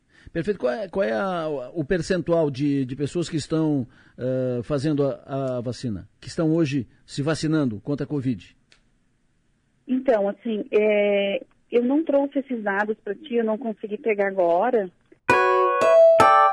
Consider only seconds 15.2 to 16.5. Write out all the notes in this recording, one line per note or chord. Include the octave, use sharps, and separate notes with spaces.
F#4 B4 C#5
E5
A4 D5 G5